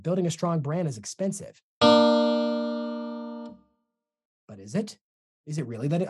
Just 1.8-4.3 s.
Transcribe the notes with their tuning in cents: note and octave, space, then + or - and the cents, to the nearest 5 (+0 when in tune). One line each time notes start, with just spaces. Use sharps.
A#3 +10 D4 +35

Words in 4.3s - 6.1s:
But is it? Is it really that?